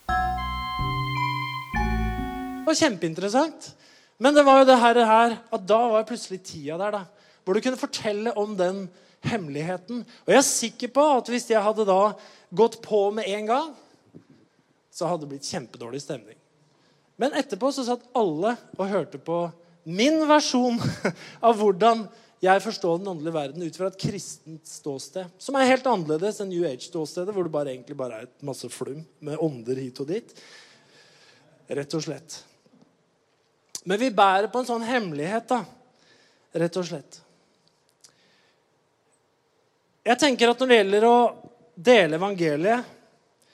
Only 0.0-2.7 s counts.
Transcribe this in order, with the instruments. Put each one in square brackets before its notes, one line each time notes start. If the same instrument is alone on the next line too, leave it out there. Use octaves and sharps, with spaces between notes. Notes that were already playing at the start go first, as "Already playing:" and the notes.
[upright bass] B1 [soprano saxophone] F4 [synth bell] F#5 E6 G#6
[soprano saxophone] C6
[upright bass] C3 D4
[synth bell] B5 D7
[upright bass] A1 [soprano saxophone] F#4 [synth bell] G#5 A6 D7
[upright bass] C4